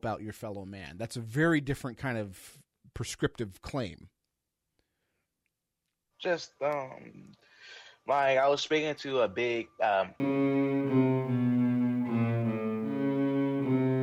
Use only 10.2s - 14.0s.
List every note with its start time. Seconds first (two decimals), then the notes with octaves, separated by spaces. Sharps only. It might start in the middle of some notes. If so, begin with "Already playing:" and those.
Already playing: C#3
10.87 C3
11.26 B2
12.05 A#2
12.46 A2
12.84 C#3
13.63 C3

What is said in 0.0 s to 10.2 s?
out your fellow man. That's a very different kind of prescriptive claim. Just um, like I was speaking to a big um,